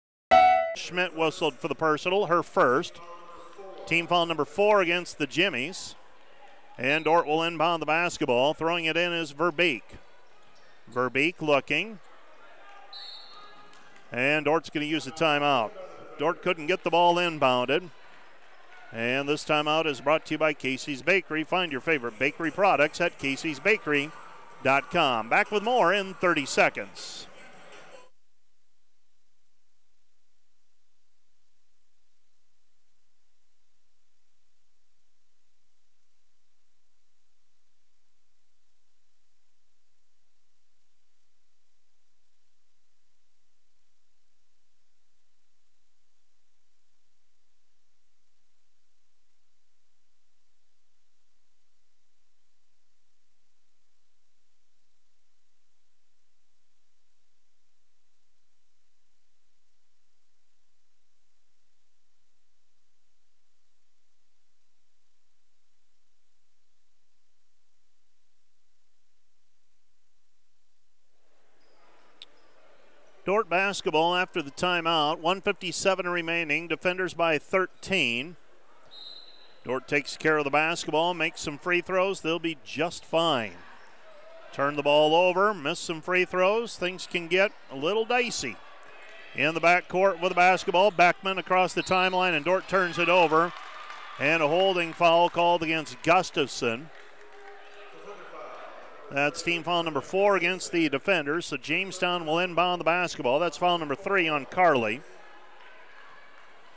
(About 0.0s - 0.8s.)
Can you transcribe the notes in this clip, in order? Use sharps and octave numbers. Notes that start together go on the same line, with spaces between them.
E5 F#5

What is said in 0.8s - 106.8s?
Schmidt whistled for the personal, her first. Team foul number four against the Jimmies. And Dordt will inbound the basketball. Throwing it in is Verbeek. Verbeek looking. And Dordt's going to use a timeout. Dordt couldn't get the ball inbounded. And this timeout is brought to you by Casey's Bakery. Find your favorite bakery products at caseysbakery.com. Back with more in 30 seconds. Dordt basketball after the timeout. 157 remaining. Defenders by 13. Dordt takes care of the basketball, makes some free throws. They'll be just fine. Turn the ball over, miss some free throws. Things can get a little dicey. In the backcourt with the basketball, Beckman across the timeline, and Dordt turns it over. And a holding foul called against Gustafson. That's team foul number four against the defenders. So Jamestown will inbound the basketball. That's foul number three on Carly.